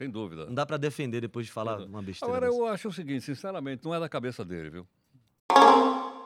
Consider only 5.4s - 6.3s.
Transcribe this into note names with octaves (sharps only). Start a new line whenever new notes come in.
F#3
C#4
A#3
C4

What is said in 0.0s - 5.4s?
sem dúvida. não dá pra defender depois de falar uma besteira. Agora, dessa. eu acho o seguinte, sinceramente, não é da cabeça dele, viu?